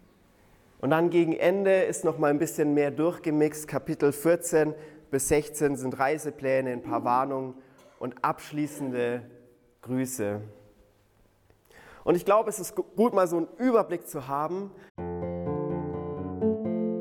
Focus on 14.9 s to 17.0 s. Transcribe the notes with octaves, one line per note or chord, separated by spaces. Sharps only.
F2
F3
D3
F2
D3
F#2
A3
F3